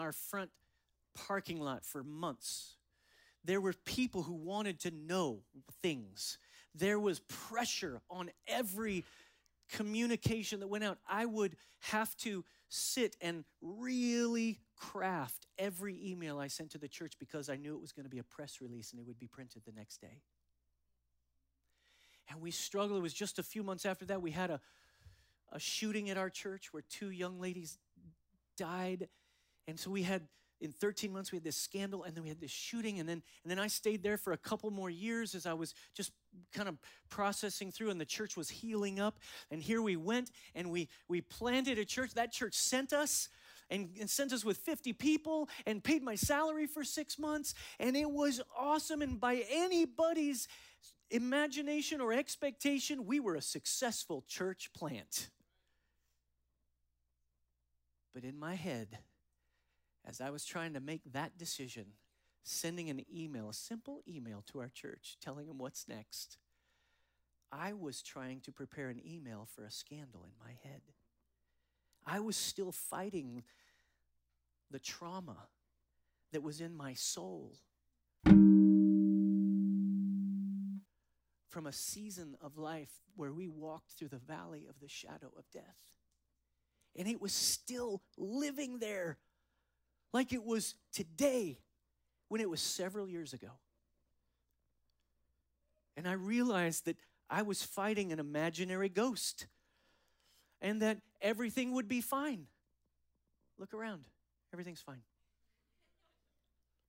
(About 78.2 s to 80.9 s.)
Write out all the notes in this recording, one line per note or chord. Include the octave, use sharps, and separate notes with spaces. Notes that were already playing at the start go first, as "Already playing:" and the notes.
G3 D#4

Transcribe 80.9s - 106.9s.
from a season of life where we walked through the valley of the shadow of death. And it was still living there like it was today when it was several years ago. And I realized that I was fighting an imaginary ghost and that everything would be fine. Look around, everything's fine.